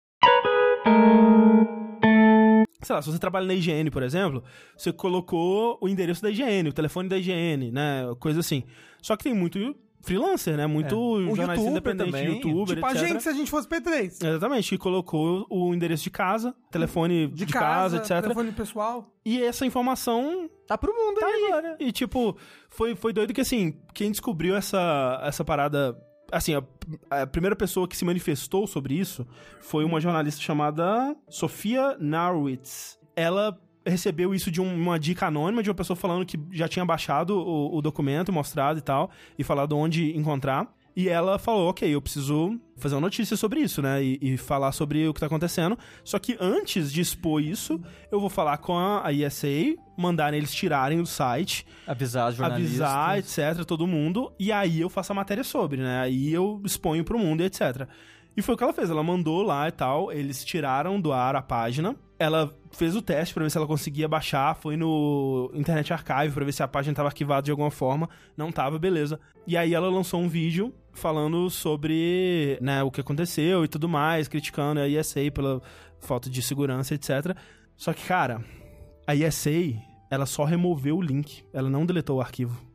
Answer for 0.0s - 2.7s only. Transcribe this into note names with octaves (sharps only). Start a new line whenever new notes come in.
B4 C#5 A#5 B5
G#4 B4
G#3 A3 A#4
A3 A4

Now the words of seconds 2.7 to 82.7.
sei lá, se você trabalha na IGN, por exemplo, você colocou o endereço da IGN, o telefone da IGN, né, coisa assim. Só que tem muito freelancer, né, muito É. Jornalista independente, também. youtuber, Tipo, a etc. gente, se a gente fosse P3. Exatamente, que colocou o endereço de casa, telefone de, De, casa, casa, etc. telefone pessoal. E essa informação Tá pro mundo tá aí aí. agora. E tipo, foi, foi doido que assim, quem descobriu essa, essa parada. Assim, a, a primeira pessoa que se manifestou sobre isso foi uma jornalista chamada Sofia Narwitz. Ela recebeu isso de um- uma dica anônima de uma pessoa falando que já tinha baixado o, o documento, mostrado e tal, e falado onde encontrar. E ela falou, ok, eu preciso fazer uma notícia sobre isso, né? E, e falar sobre o que tá acontecendo. Só que antes de expor isso, eu vou falar com a, a ESA, mandar eles tirarem do site, Avisar os jornalistas. avisar, etc, todo mundo, e aí eu faço a matéria sobre, né? Aí eu exponho pro mundo e etc. E foi o que ela fez, ela mandou lá e tal, eles tiraram do ar a página, ela fez o teste pra ver se ela conseguia baixar, foi no Internet Archive pra ver se a página tava arquivada de alguma forma, não tava, beleza. E aí ela lançou um vídeo falando sobre, né, o que aconteceu e tudo mais, criticando a ESA pela falta de segurança, etc. Só que, cara, a ESA, ela só removeu o link, ela não deletou o arquivo.